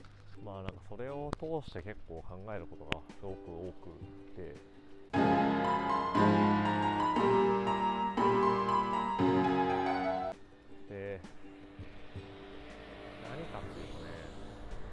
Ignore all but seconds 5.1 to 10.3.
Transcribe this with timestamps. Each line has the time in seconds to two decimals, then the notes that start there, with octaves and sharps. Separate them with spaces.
5.13 F#2 C#3 F3 G#3 G#5
5.64 B5
5.89 C6
6.15 G#2 F3 G#3 B5
6.65 A#5
6.82 A#5
7.00 B5
7.16 A#2 G3 A#5
7.67 A#5
8.17 A#2 G3 B5
8.43 C6
8.69 B5
8.93 A#5
9.19 F#2 C#3 F#3
9.44 G#5
9.70 G5
9.86 F#5
10.04 E5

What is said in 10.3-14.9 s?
で何かっていうとね